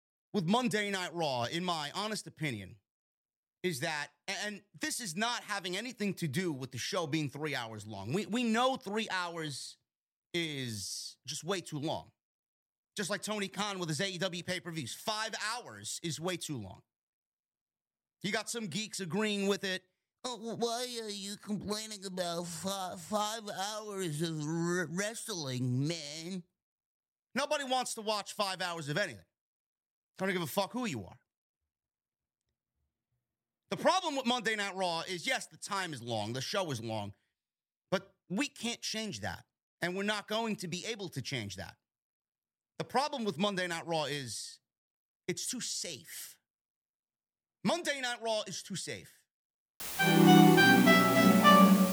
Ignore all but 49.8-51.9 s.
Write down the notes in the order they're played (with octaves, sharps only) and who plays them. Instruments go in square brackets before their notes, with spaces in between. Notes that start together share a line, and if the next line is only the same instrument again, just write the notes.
[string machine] E3 G3 D4 F#4 [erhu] G5
[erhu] F#5
[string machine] B2 F#3 C#4 G4 [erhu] G5
[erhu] E5
[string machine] G2 F#3 A3 C#4 [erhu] E5
[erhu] D5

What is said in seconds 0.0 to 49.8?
with Monday Night Raw, in my honest opinion, is that, and this is not having anything to do with the show being three hours long. We, we know three hours is just way too long Just like Tony Khan with his AEW pay per views. Five hours is way too long. You got some geeks agreeing with it. Oh, why are you complaining about five, five hours of r- wrestling, man? Nobody wants to watch five hours of anything. I don't give a fuck who you are. The problem with Monday Night Raw is yes, the time is long, the show is long, but we can't change that. And we're not going to be able to change that. The problem with Monday Night Raw is it's too safe. Monday Night Raw is too safe.